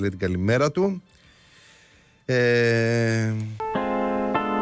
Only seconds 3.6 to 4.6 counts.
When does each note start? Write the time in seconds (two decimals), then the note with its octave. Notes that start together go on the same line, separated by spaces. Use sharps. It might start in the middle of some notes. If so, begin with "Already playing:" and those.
Already playing: A4
3.75 G#3 C4 F4
4.34 G#3 B3 D4 F4 A4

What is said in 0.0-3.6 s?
λέει την καλημέρα του. Ε,